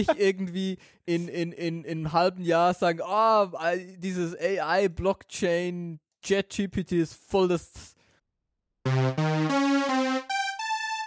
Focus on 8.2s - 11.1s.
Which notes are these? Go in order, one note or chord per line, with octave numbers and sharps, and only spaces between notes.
C3
D#3
C#4
C4
G5
A5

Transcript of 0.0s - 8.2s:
nicht irgendwie in, in, in, in einem halben Jahr sagen, oh, dieses AI, JetGPT ist voll das,